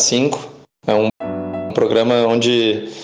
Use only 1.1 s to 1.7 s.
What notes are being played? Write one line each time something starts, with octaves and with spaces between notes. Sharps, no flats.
G2 F#3 B3 D4 E5
E5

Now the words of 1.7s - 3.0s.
programa onde